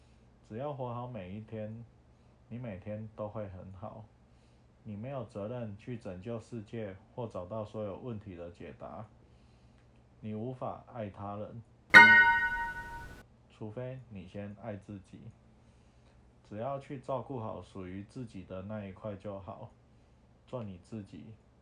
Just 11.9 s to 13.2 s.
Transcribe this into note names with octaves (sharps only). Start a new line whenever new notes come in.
A#5 F#6 A#6 C7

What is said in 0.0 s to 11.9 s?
只要活好每一天。你每天都会很好，你没有责任去拯救世界或找到所有问题的解答，你无法爱他人，